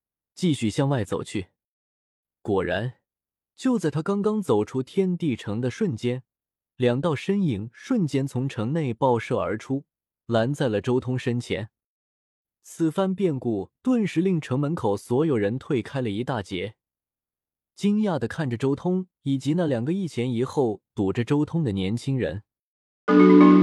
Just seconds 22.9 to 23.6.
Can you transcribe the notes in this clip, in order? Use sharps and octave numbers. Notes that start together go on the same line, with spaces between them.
F#3 B3 D4 A4
F#4
D4
F#3 B3 D4 E4